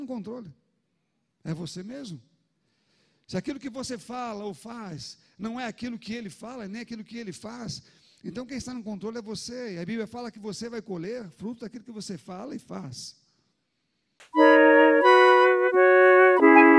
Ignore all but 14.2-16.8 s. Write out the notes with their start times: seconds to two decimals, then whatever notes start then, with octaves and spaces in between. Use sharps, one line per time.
14.34 D#4 A#4 C#5 B5
15.02 F#4 B4 B5
15.70 F#4 C#5
16.38 C#4 E4 G#4 B5
16.55 G#5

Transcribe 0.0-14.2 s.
no controle, é você mesmo. Se aquilo que você fala ou faz não é aquilo que ele fala, nem aquilo que ele faz, então quem está no controle é você. E a Bíblia fala que você vai colher fruto daquilo que você fala e faz.